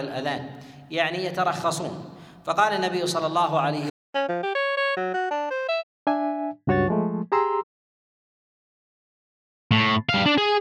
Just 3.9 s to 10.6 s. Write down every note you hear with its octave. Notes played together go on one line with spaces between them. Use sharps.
C#4
F3
G4
C#5
C#5
F#3
F#4
D4
C5
E5
D4 E5 G#5
C#2 G2 F#4 C#5 C#6 A6
F3 G#3 A3
G4 G#4 A#5 C6 E6
A2
G3 F5
D4
G#4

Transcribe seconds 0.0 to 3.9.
الأذان يعني يترخصون. فقال النبي صلى الله عليه